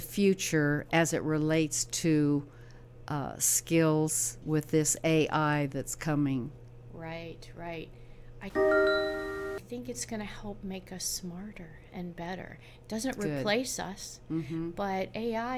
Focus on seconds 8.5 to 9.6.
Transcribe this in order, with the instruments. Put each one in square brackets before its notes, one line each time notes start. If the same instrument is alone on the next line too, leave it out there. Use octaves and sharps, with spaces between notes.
[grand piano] D#4 G4 [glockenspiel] A#6
[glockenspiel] F6
F6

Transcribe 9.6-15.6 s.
think it's going to help make us smarter and better. It doesn't Good. replace us, but AI